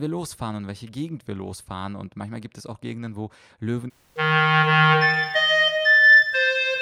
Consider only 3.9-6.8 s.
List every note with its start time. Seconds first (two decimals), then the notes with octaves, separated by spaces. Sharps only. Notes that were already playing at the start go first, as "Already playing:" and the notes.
4.17 D#3
4.66 D#3
5.01 A6
5.34 D#5
5.85 A6
6.33 C5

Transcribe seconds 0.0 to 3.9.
wir losfahren und welche Gegend wir losfahren. Und manchmal gibt es auch Gegenden, wo Löwen